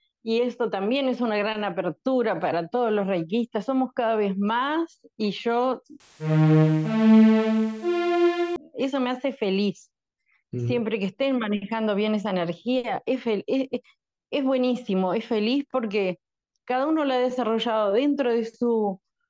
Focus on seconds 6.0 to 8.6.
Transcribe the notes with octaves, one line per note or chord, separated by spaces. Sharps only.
D#3
A3
F4